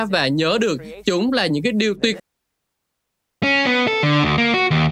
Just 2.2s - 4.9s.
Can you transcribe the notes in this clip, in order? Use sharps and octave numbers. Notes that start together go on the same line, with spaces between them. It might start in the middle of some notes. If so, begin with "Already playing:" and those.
C#4
B3
A4
D3
D2
A#3
F#4
D#2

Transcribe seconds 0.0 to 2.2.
và nhớ được chúng là những cái điều tuyệt